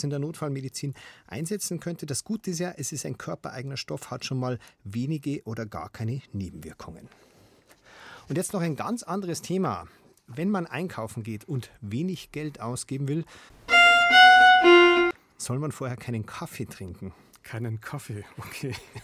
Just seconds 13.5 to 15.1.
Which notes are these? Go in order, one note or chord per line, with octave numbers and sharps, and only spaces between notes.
F5
F#5
F4